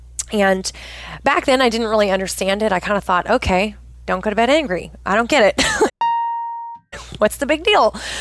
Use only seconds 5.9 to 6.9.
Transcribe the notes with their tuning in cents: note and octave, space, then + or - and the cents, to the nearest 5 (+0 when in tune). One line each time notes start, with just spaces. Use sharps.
A#5 +0